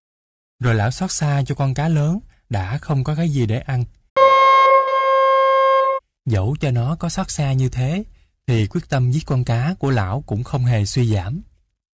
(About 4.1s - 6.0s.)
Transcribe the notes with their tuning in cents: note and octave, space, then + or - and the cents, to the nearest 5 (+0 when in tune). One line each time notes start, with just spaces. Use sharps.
C5 +45
C5 +40